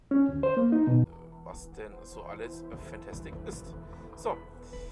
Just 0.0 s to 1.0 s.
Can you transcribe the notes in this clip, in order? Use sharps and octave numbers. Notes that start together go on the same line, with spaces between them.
C#4
D2
C5
A#3
D#4
B2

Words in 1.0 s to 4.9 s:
was denn so alles Fantastic ist. So,